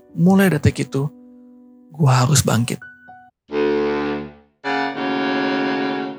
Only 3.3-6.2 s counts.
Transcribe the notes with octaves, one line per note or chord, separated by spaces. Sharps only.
D2
C#3 A#3 D5 F#5
D#2 A2 C#3 F#3 C#4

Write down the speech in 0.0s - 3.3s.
mulai detik itu, gue harus bangkit.